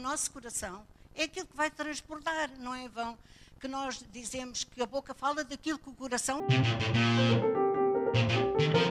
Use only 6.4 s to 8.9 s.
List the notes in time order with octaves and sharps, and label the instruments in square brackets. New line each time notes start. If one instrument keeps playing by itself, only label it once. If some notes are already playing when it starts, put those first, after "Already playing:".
Already playing: [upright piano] G4
[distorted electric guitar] C3
A#2
A2
A#2
[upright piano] C5
A#4
A4
G4
G4
A#4
A#4
[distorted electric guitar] A#2 [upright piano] C5
[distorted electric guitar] A#2
[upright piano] G4
[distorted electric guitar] D#3 [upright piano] A4
[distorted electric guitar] F3 [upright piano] A#4